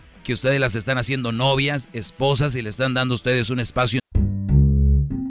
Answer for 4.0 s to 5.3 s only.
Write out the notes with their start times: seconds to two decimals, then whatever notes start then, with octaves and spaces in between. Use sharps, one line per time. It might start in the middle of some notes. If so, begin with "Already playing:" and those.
4.15 G2
4.49 C#2
5.10 C4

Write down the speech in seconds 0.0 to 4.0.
que ustedes las están haciendo novias, esposas y le están dando a ustedes un espacio